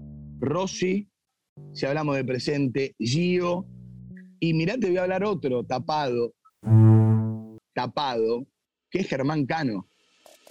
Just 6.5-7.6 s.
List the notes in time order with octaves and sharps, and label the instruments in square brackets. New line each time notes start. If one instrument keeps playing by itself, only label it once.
[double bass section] A2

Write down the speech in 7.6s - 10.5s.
tapado, que es Germán Cano.